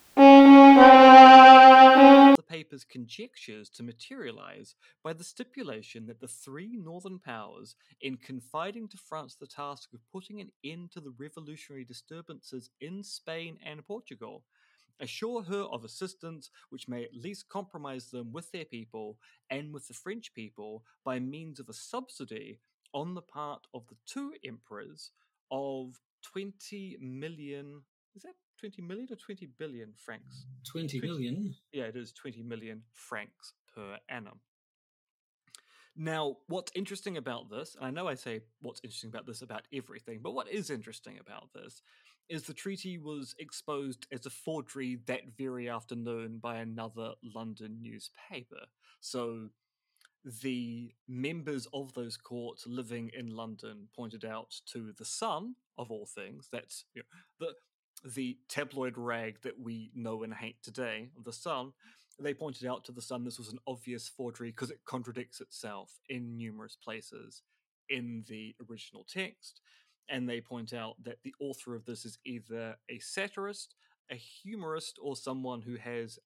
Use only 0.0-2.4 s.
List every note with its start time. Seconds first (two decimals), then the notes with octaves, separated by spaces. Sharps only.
0.18 C#4
0.48 C#4
0.78 C4
1.98 C#4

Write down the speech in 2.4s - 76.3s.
the paper's conjectures to materialize by the stipulation that the three northern powers, in confiding to France the task of putting an end to the revolutionary disturbances in Spain and Portugal, assure her of assistance which may at least compromise them with their people and with the French people by means of a subsidy on the part of the two emperors of 20 million. Is that 20 million or 20 billion francs? 20 million? Yeah, it is 20 million francs per annum. Now, what's interesting about this, and I know I say what's interesting about this about everything, but what is interesting about this is the treaty was exposed as a forgery that very afternoon by another London newspaper. So the members of those courts living in London pointed out to the Sun, of all things, that's you know, the the tabloid rag that we know and hate today, the Sun, they pointed out to the Sun this was an obvious forgery because it contradicts itself in numerous places in the original text. And they point out that the author of this is either a satirist, a humorist, or someone who has